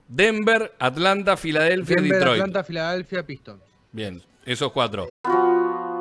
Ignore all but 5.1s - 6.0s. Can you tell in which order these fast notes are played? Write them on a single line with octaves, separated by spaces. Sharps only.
B3 F4 F#4 F3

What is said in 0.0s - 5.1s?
Denver, Atlanta, Filadelfia, Denver, Detroit. Atlanta, Filadelfia, Pistons. Bien, esos cuatro.